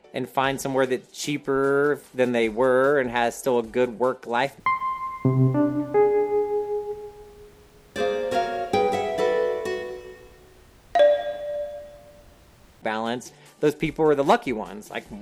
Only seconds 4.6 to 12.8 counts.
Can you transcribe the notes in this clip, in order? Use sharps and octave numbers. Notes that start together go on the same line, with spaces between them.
C6
C3
D4
G#4
A#3 G#4 C5 D5
F#4 A#4 C#5 D#5 F5
G#4 B4 G5
G#4 E5 F#5
F#4 A4 B4 D5
F#4
D5 F5